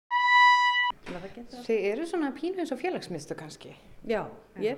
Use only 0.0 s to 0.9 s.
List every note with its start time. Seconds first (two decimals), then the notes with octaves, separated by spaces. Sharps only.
0.12 B5